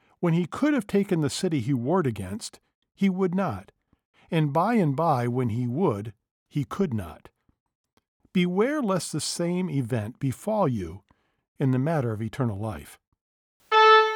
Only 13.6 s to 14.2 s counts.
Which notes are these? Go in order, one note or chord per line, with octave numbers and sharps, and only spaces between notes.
A4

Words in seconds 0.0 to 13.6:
when he could have taken the city he warred against, he would not. And by and by, when he would, he could not. Beware lest the same event befall you in the matter of eternal life.